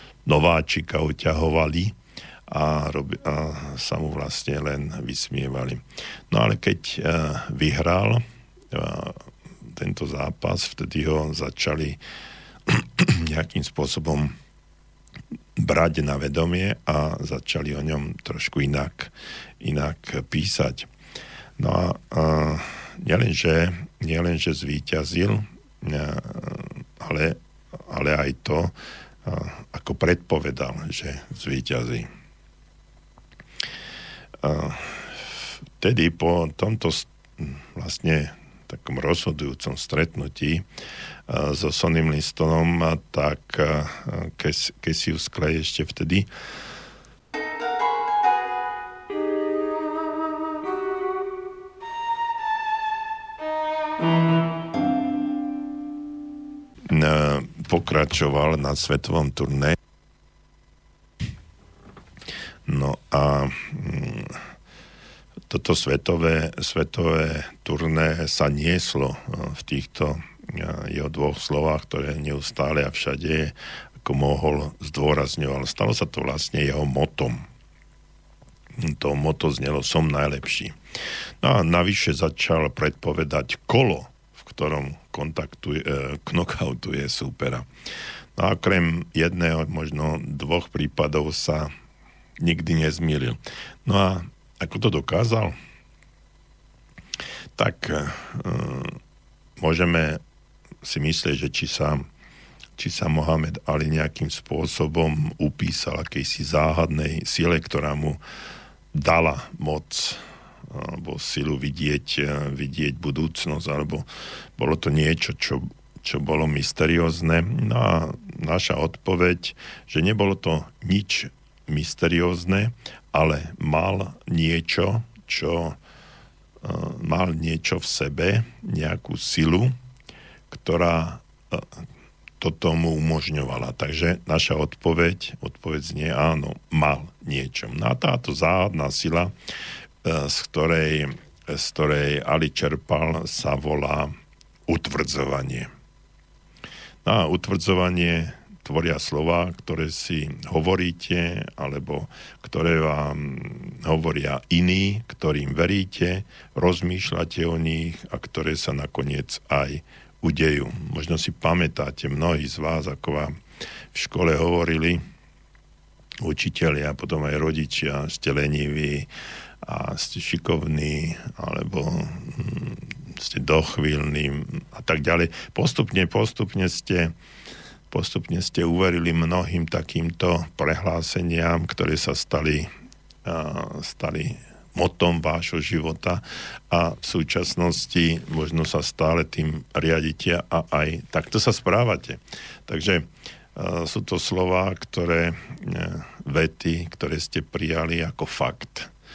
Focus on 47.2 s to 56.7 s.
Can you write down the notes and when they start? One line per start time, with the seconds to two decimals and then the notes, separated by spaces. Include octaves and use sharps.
47.34 D#4 A4
47.60 A#4 F5 F#5
47.79 G#4 C5 B5 C#6
48.08 G#5
48.23 F#4 G#4 B4
49.10 D#4 G4 G#4
50.64 F#4 G4
51.82 A#5
52.40 A5
53.40 D#4
54.00 E3
54.74 C4 D4 F5 G5